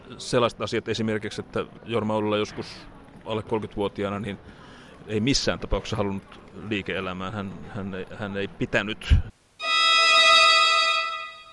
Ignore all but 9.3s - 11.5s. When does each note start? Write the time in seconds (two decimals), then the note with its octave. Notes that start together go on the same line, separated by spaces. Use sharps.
9.66 E5 D#6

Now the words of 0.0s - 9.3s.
sellaiset asiat esimerkiksi, että Jorma Ollila joskus alle 30-vuotiaana, niin ei missään tapauksessa halunnut liike-elämään. Hän, hän, ei, hän ei pitänyt